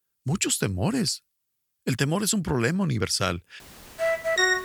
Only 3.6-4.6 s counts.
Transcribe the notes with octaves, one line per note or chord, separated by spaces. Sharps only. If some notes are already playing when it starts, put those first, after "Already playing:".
E5
E5
F#4 A#6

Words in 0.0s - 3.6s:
muchos temores. El temor es un problema universal